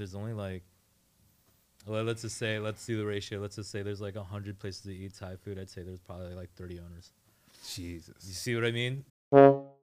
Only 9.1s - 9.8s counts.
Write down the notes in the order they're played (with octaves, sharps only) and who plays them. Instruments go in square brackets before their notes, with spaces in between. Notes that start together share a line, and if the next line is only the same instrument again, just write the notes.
[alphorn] C#3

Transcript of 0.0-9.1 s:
There's only like well, let's just say let's do the ratio. Let's just say there's like hundred places to eat Thai food. I'd say there's probably like 30 owners. Jesus you see what I mean?